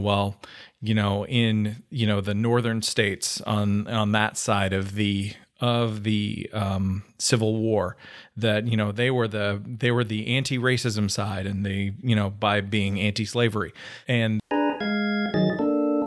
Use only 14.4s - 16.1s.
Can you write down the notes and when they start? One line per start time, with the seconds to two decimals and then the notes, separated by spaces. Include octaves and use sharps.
14.51 D4 G#4 B4 G#5 A#5
14.80 G#3 F5 G#6
15.34 D#3 F#3 G#4 D#5 A6
15.59 A#3 D4 A4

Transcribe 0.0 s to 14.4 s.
well, you know, in you know the northern states on on that side of the of the um, Civil War, that you know they were the they were the anti-racism side, and they you know by being anti-slavery, and